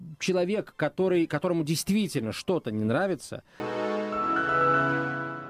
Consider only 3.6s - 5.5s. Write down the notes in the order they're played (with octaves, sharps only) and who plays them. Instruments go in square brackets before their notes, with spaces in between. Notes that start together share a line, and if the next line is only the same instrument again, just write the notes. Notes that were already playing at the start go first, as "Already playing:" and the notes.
Already playing: [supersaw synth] B2 G#3 D#4 F#4 A4
[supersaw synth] C#3 E3 B3 E4 [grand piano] E6
[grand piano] E6
F#6
E6
E6
F#6